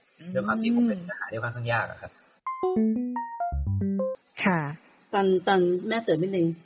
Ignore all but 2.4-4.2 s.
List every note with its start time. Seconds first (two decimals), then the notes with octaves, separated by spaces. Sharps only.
2.47 C6
2.63 F#4
2.76 A3
2.96 B3
3.16 A#5
3.40 F5
3.52 C#2
3.67 G2
3.81 G3
3.99 C5